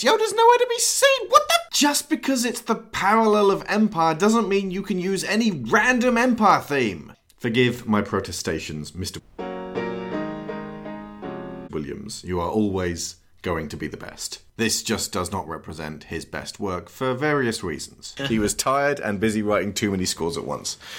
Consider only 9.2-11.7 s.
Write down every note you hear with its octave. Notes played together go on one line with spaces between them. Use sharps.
F#3 A#3 C#4 F#4
A#2 F#3 A#3 F4 A#4
D#3 G#3 D#4
D#3 G#3 D#4 A#4
G#3 D#4 G#4
C3 F3 G#3 C#4 F#4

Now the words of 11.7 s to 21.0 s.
Williams. You are always going to be the best. This just does not represent his best work for various reasons. he was tired and busy writing too many scores at once.